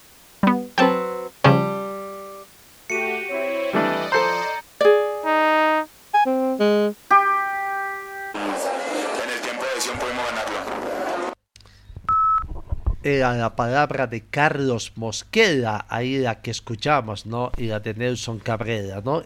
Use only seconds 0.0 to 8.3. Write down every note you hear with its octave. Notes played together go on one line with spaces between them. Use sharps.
G3 B3
F#3 C4 B4 G5 A5
C#3 F3 G3 C#4 A5
A3 F#4 G4 C#7 D#7
C4 E4 C#5
E3 G3 A3 D4 D5 D#5
F3 A4 C5 A#5 G6 C#7
G#4 D5
D#4
G#5
C4
G#3
G4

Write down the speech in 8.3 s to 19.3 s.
en el tiempo de pudimos ganarlo. Era la palabra de Carlos Mosquera, ahí la que escuchamos, ¿no? Y la de Nelson Cabrera, ¿no?